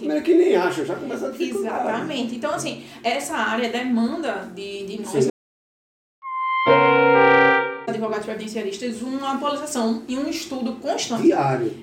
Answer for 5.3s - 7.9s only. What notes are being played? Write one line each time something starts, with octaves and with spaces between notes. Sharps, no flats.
C6
C#3 B3 A#4 C5
G4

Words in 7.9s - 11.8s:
advogados previdenciaristas, uma atualização e um estudo constante, Diário.